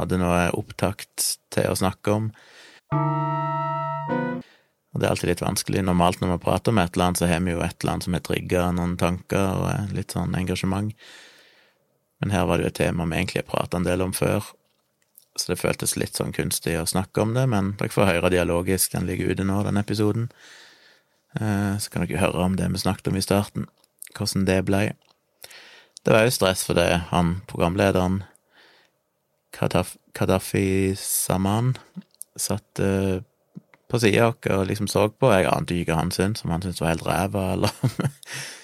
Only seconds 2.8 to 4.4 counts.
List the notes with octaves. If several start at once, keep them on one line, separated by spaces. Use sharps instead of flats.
D3 D#3 E4 E5 A#5
B1 F3 B3 B4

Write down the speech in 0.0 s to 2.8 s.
hadde noe opptakt til å snakke om.